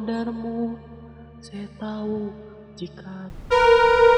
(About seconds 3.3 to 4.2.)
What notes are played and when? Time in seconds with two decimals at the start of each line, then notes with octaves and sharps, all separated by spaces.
3.50 A#4 B4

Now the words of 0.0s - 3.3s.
Darmo. Saya tahu jika